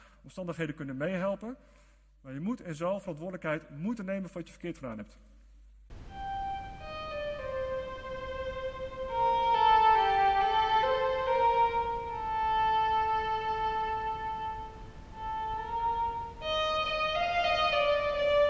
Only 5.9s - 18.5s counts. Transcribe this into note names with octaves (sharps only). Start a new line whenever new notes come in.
G5
D#5
D5
C5
A#4
A4
G4
A4
C5
A#4
A4
A4
A#4
D#5
D#5
F5
D#5
D5
D5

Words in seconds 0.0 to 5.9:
Omstandigheden kunnen meehelpen. Maar je moet en zal verantwoordelijkheid moeten nemen voor wat je verkeerd gedaan hebt.